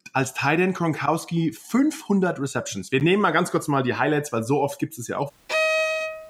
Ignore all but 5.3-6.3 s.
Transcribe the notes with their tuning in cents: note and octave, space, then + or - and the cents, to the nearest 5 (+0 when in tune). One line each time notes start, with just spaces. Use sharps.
D#5 +30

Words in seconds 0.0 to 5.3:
als Titan Gronkowski 500 Receptions. Wir nehmen mal ganz kurz mal die Highlights, weil so oft gibt es ja auch